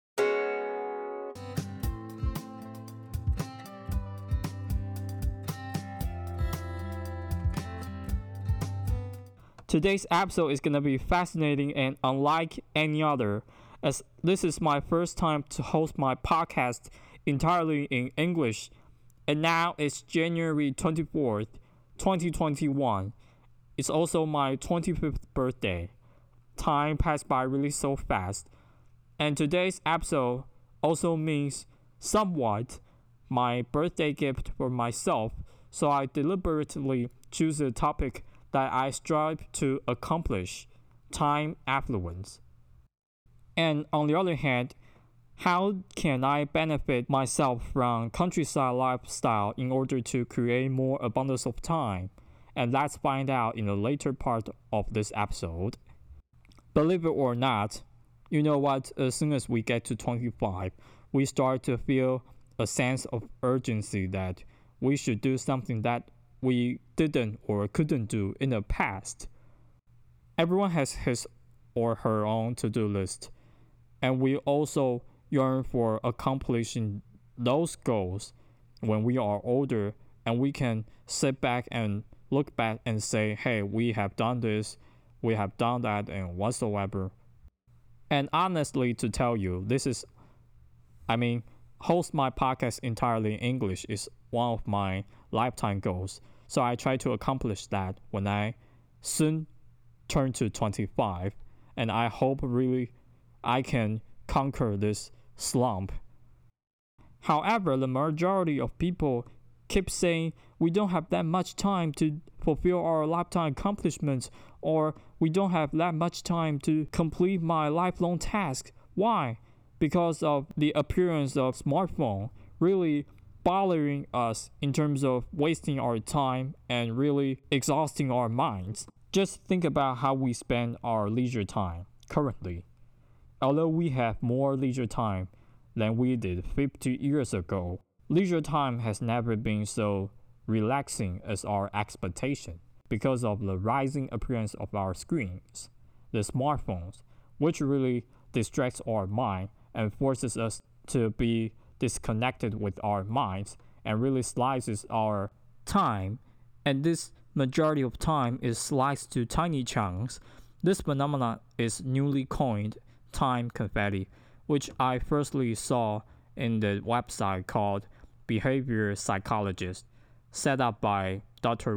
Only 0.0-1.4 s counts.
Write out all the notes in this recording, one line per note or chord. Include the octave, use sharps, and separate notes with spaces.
G#3 B3 C#4 F#4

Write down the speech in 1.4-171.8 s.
Today's episode is gonna be fascinating and unlike any other, as this is my first time to host my podcast entirely in English, and now it's January 24th, 2021. It's also my 25th birthday. Time passed by really so fast, and today's episode also means somewhat my birthday gift for myself, so I deliberately choose a topic that I strive to accomplish time affluence. And on the other hand, how can I benefit myself from countryside lifestyle in order to create more abundance of time? And let's find out in the later part of this episode. Believe it or not, you know what? As soon as we get to 25, we start to feel a sense of urgency that we should do something that we didn't or couldn't do in the past. Everyone has his or her own to do list, and we also yearn for accomplishing those goals when we are older and we can sit back and look back and say, hey, we have done this, we have done that, and whatsoever. And honestly, to tell you, this is, I mean, host my podcast entirely in English is one of my lifetime goals. So I try to accomplish that when I soon turn to 25. And I hope really I can conquer this slump. However, the majority of people keep saying we don't have that much time to fulfill our lifetime accomplishments or we don't have that much time to complete my lifelong task. Why? Because of the appearance of smartphone. Really, bothering us in terms of wasting our time and really exhausting our minds. Just think about how we spend our leisure time currently. Although we have more leisure time than we did 50 years ago, leisure time has never been so relaxing as our expectation because of the rising appearance of our screens, the smartphones, which really distracts our mind and forces us to be disconnected with our minds and really slices our time. And this majority of time is sliced to tiny chunks. This phenomenon is newly coined time confetti, which I firstly saw in the website called Behavior Psychologist, set up by Dr.